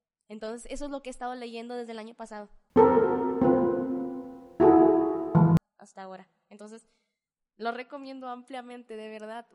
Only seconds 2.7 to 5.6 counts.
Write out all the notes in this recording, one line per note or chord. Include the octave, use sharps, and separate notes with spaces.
C4 A4 A#4
F#4
C4 F4 B4
E4 F#4 G#4 A4
E3 G#3